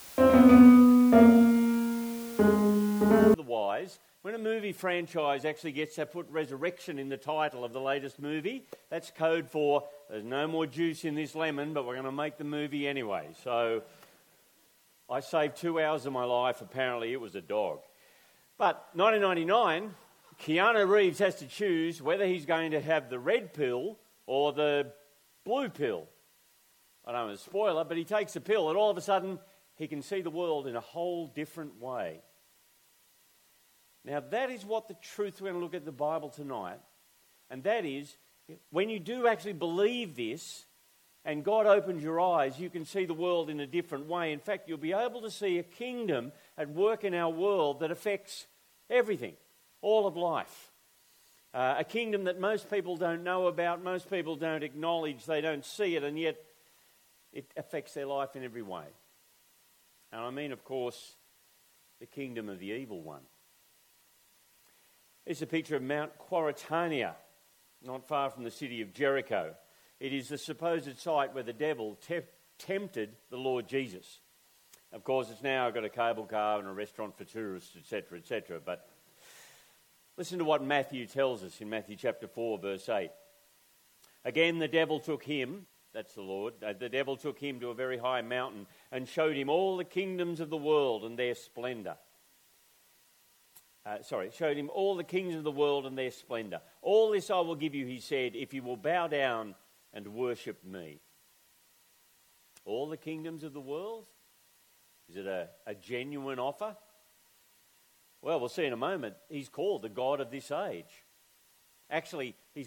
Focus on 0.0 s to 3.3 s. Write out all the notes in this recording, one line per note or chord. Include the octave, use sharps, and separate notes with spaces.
C4
C4
B3
B3
A#3
G#3
G#3
A3
G#3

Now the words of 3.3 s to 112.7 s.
the wise. When a movie franchise actually gets to put resurrection in the title of the latest movie, that's code for there's no more juice in this lemon, but we're going to make the movie anyway. So I saved two hours of my life. Apparently, it was a dog. But 1999, Keanu Reeves has to choose whether he's going to have the red pill or the blue pill. I don't know, a spoiler, but he takes a pill, and all of a sudden, he can see the world in a whole different way. Now, that is what the truth we're going to look at the Bible tonight. And that is, when you do actually believe this, and God opens your eyes, you can see the world in a different way. In fact, you'll be able to see a kingdom at work in our world that affects everything, all of life. Uh, a kingdom that most people don't know about, most people don't acknowledge, they don't see it, and yet it affects their life in every way. And I mean, of course, the kingdom of the evil one. It's a picture of Mount Quarantania, not far from the city of Jericho. It is the supposed site where the devil te- tempted the Lord Jesus. Of course, it's now got a cable car and a restaurant for tourists, etc., etc. But listen to what Matthew tells us in Matthew chapter 4, verse 8. Again, the devil took him, that's the Lord, uh, the devil took him to a very high mountain and showed him all the kingdoms of the world and their splendour uh, sorry, showed him all the kings of the world and their splendor. All this I will give you, he said, if you will bow down and worship me. All the kingdoms of the world? Is it a, a genuine offer? Well, we'll see in a moment. He's called the God of this age. Actually, he's